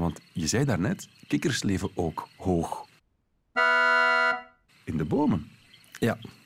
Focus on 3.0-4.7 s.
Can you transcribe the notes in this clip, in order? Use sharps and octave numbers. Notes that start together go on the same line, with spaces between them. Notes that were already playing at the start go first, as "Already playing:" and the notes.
B3 E5 F#5 F6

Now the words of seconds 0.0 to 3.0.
Want je zei daarnet, kikkers leven ook hoog